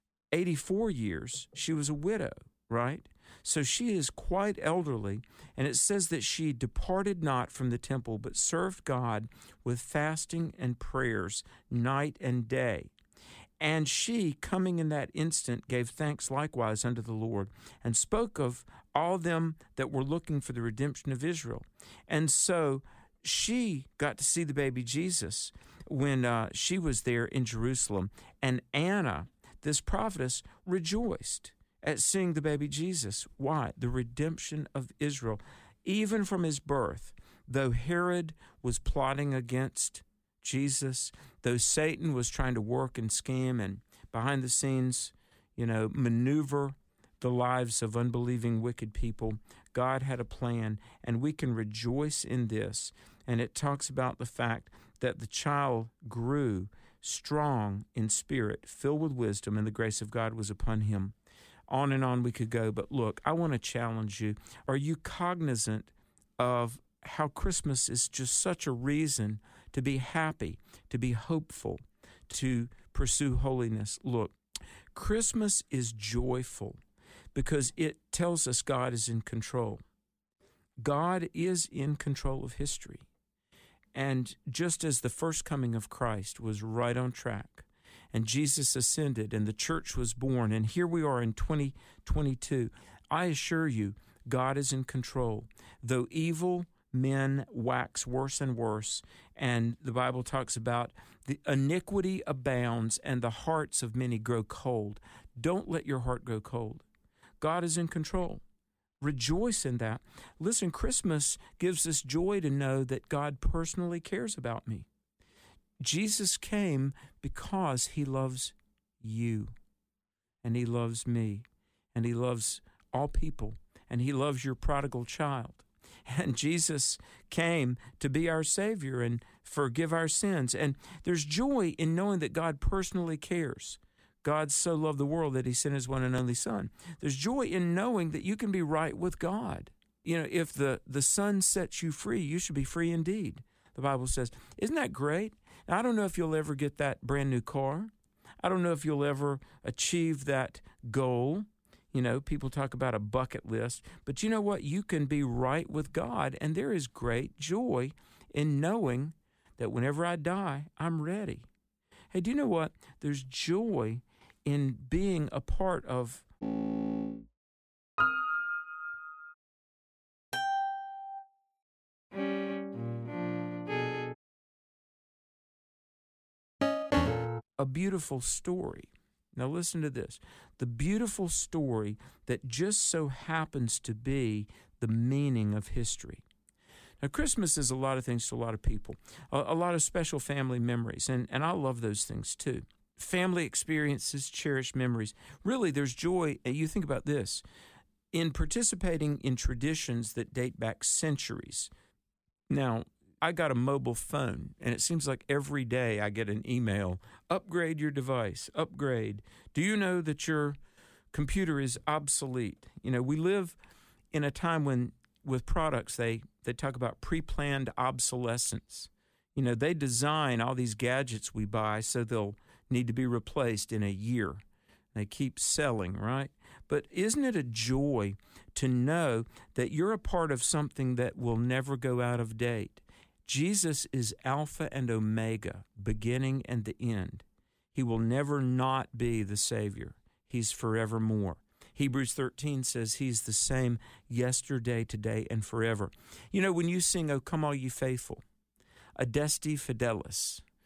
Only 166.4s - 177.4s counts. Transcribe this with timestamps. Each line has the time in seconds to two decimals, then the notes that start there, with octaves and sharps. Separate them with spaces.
166.42 A1
167.98 D#6 F6
170.33 G5
172.13 G3 C#4
172.74 A#2
173.07 A#2 F3 D4
173.67 B2 G#4 A4
176.61 C#4 D#5
176.92 E2 C#4 D4 C#5
177.06 A#2 A4